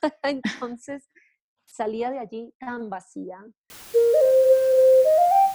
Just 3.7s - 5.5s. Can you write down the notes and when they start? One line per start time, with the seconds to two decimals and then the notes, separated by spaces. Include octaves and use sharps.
3.94 A#4
4.14 D#5
4.21 C5
4.48 C5
4.76 C5
5.05 D#5
5.18 F5
5.31 G5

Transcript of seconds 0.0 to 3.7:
Entonces salía de allí tan vacía,